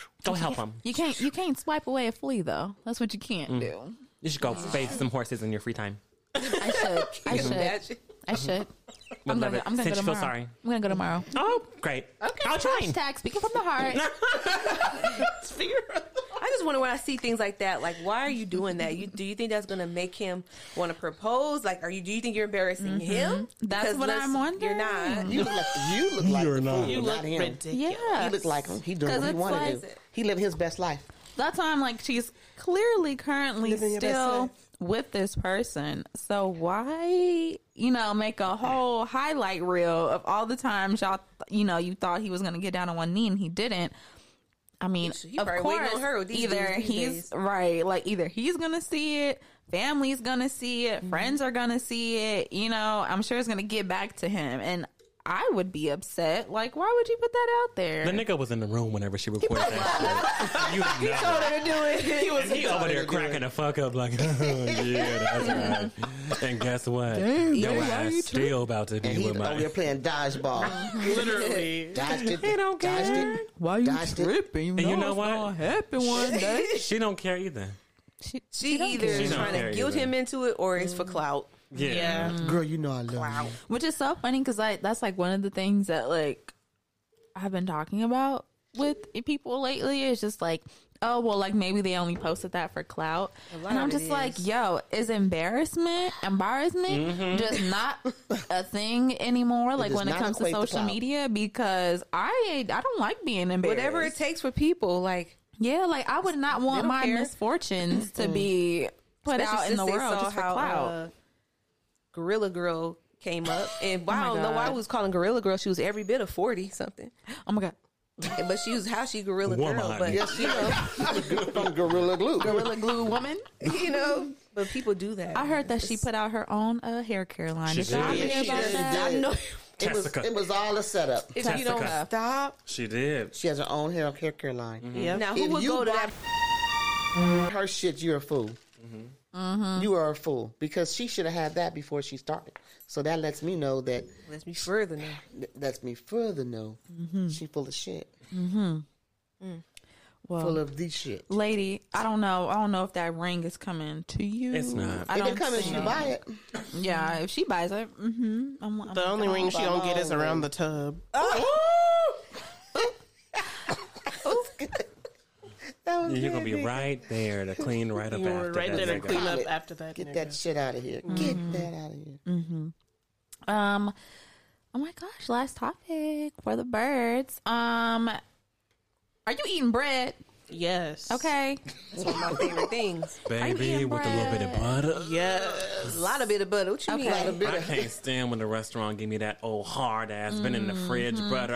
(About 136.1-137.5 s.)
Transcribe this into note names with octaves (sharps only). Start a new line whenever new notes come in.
A#5
D6
F3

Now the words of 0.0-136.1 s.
Go help them. You can't you can't swipe away a flea though. That's what you can't Mm. do. You should go face some horses in your free time. I should. I should. Imagine. I should. Would I'm love gonna, it. I'm gonna Since go you feel tomorrow. sorry. I'm gonna go tomorrow. Oh, great. Okay, I'll try. Hashtag speaking from the heart. I just wonder when I see things like that. Like, why are you doing that? You do you think that's going to make him want to propose? Like, are you? Do you think you're embarrassing him? Mm-hmm. That's Because what I'm wondering. You're not. You look like you look like You're not. fool, You not him. Yeah. He look like him. He doing 'Cause what he it's want like- to do. He living his best life. That's why I'm like, she's clearly currently Living best still life. With this person. So why, you know, make a whole highlight reel of all the times y'all, you know, you thought he was going to get down on one knee and he didn't. I mean, He of course, on her these either these he's days. right, like either he's gonna see it, family's gonna see it, Mm-hmm. friends are gonna see it. You know, I'm sure it's gonna get back to him, and I would be upset. Like, why would you put that out there? The nigga was in the room whenever she recorded that. shit. You know. to do it. He was. He over there cracking the fuck up like, oh, yeah, that's right. And guess what? Your ass still about to And be he with over there my. playing dodgeball. Literally. Dodged it. He don't dodged care. it. why you Dodged it. tripping? And you know what? happen one day. She don't care either. she, She don't either She is trying to guilt either. him into it, or it's for clout. Yeah. Yeah. Girl, you know I love you. which is so funny because like that's like one of the things that like I've been talking about with people lately. Is just like, oh well, like maybe they only posted that for clout, and I'm just like, is. yo, is embarrassment, embarrassment, Mm-hmm. just not a thing anymore? Like does when it comes to equate to social media, because I I don't like being embarrassed. Whatever it takes for people, like Yeah, like I would not want my care. misfortunes to be put especially out in the world saw just for how, clout. uh, Gorilla Girl came up, and my I don't know why God. we was calling Gorilla Girl. She was every bit of forty something. oh my god. but she was how she gorilla girl, but Yes, you know, from Gorilla Glue. Gorilla glue woman. you know, but people do that. I heard that she put out her own uh, hair care line. She Did y'all did. She about did. that? She know. It was, it was all a setup. If you don't stop, She did. She has her own hair hair care line. Yep. now who If would you go to bought that?